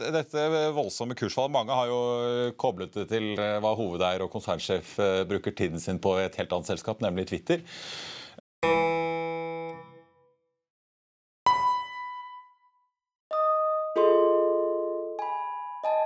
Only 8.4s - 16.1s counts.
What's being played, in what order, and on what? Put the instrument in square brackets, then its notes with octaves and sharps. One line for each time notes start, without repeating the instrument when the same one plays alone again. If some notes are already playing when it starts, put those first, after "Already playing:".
[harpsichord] E3
[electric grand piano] B5
[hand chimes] D#5 D#6
F4 G#4 A4 D#5 C6
G#5 B5
D#5 G#5 A5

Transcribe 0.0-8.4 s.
dette voldsomme kursfallet, Mange har jo eh, koblet det til eh, hva hovedeier og konsernsjef bruker tiden sin på et helt annet selskap, nemlig Twitter.